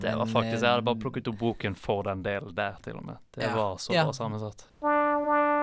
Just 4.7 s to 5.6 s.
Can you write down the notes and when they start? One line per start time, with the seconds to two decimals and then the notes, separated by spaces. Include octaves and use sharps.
4.83 D4
5.25 D4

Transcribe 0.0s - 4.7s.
Det var faktisk Jeg hadde bare eh, plukket opp boken for den delen der, til og med. Det Ja, var så ja. bra sammensatt.